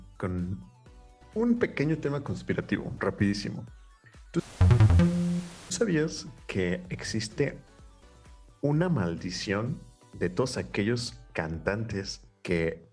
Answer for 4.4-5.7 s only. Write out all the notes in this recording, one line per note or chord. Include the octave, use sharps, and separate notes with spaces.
F#2
B2
A2
F2
F3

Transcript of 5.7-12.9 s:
sabías que existe una maldición de todos aquellos cantantes que